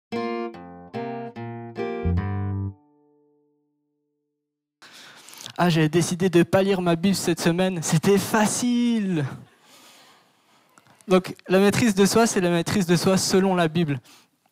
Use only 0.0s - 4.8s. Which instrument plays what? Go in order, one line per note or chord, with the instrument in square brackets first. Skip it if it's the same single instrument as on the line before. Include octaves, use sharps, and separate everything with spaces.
[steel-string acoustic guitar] A#3 F4
F2
C3 A#3 G4
A#2
F3 A#3 G4
[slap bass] F2
[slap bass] G2 [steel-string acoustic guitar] D3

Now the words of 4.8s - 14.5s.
Ah, j'ai décidé de pas lire ma Bible cette semaine. C'était facile. Donc, la maîtrise de soi, c'est la maîtrise de soi selon la Bible.